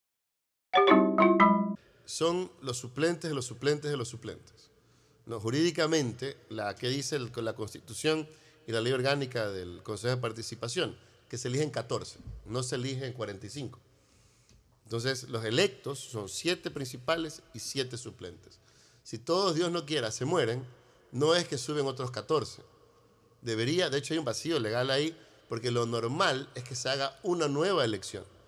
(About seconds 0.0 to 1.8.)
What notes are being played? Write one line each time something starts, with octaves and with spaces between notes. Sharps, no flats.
G4 C#5 F#5
G3 C4 D#4 E4 F#4 C#5
G3 E4 F4
F#3 G#3 B5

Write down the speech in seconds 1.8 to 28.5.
son los suplentes de los suplentes de los suplentes. No, jurídicamente, la que dice la Constitución y la ley orgánica del Consejo de Participación, que se eligen 14, no se eligen 45. Entonces, los electos son siete principales y siete suplentes. Si todos, Dios no quiera, se mueren, no es que suben otros 14. Debería, de hecho hay un vacío legal ahí, porque lo normal es que se haga una nueva elección,